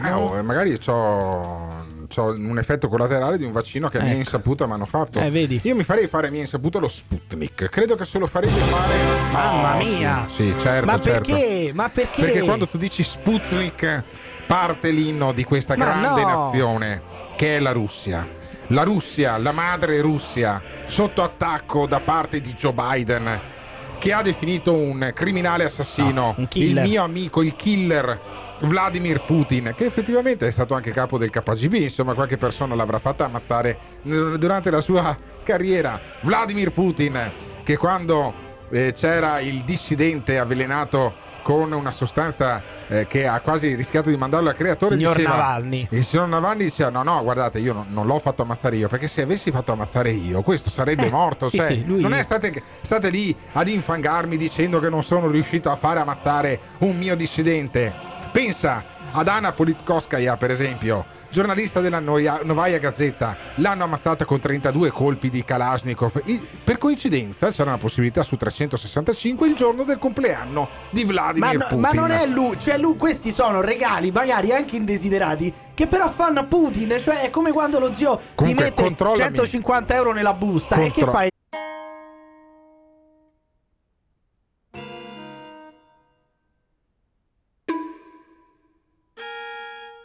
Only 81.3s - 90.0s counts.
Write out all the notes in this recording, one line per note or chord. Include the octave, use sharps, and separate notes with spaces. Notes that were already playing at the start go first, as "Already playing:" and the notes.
D#4 G#5 C6
C#2 A#3 B4 F5 E7
D#4
D#4 E4 B5
A#4 G#5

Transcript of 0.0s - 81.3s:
Eh, no? oh, eh, magari ho un effetto collaterale di un vaccino che a mia Ecco. insaputa mi hanno fatto. Eh, vedi. Io mi farei fare a mia insaputa lo Sputnik. Credo che se lo farebbe fare. Mamma Oh, mia! Sì, sì, certo. Ma certo. perché? Ma perché? Perché quando tu dici Sputnik parte l'inno di questa Ma grande no! nazione che è la Russia. La Russia, la madre Russia, sotto attacco da parte di Joe Biden, che ha definito un criminale assassino, il killer. mio amico, il killer Vladimir Putin, che effettivamente è stato anche capo del KGB, insomma qualche persona l'avrà fatta ammazzare eh, durante la sua carriera. Vladimir Putin, che quando eh, c'era il dissidente avvelenato con una sostanza eh, che ha quasi rischiato di mandarlo al creatore Signor diceva, Navalny. il signor Navalny diceva no no guardate io non, non l'ho fatto ammazzare io perché se avessi fatto ammazzare io questo sarebbe Eh, morto sì, cioè, sì, lui- non è state, state lì ad infangarmi dicendo che non sono riuscito a fare ammazzare un mio dissidente pensa ad Anna Politkovskaya per esempio giornalista della Novaya Gazzetta. L'hanno ammazzata con 32 colpi di Kalashnikov. Per coincidenza c'era una possibilità su 365 il giorno del compleanno di Ma, Vladimir no- Putin. ma non è lui, cioè lui, questi sono regali, magari anche indesiderati, che però fanno a Putin, cioè è come quando lo zio Comunque, ti mette controllami. 150 euro nella busta e che Contro- fai?